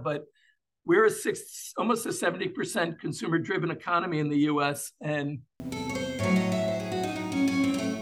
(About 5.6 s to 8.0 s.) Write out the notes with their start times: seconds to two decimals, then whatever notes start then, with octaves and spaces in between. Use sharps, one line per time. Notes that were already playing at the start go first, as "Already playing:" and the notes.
Already playing: E2 C3
5.72 A4
5.89 C#5
5.95 C5
6.19 A2 F#3 C#5
6.36 D#5
6.52 E5
6.68 C5
6.80 G#4
6.92 F#4
7.03 D#4
7.16 D#4
7.32 C#4
7.48 C#4
7.64 C4
7.74 C4
7.79 A3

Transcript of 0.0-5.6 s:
But we're a six, almost a 70% consumer driven economy in the US, and